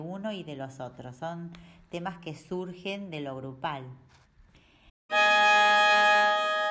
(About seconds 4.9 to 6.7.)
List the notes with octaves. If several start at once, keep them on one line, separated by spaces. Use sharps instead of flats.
D#5 G#5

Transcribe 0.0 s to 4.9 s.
uno y de los otros, son temas que surgen de lo grupal.